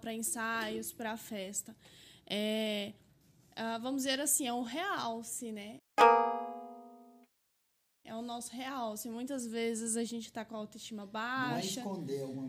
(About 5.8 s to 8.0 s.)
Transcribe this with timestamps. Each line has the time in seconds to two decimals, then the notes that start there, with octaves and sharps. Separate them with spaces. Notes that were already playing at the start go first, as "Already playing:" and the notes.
5.98 A#3 B3 G#4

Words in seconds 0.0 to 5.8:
para ensaios, para festa. É, ah, vamos dizer assim, é o realce, né?